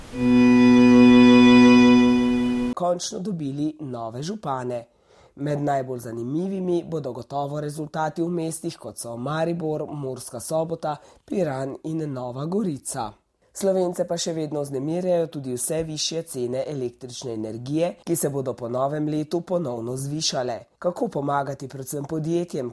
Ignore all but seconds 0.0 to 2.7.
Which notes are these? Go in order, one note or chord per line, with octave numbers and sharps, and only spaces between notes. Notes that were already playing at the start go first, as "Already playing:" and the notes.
B2 B4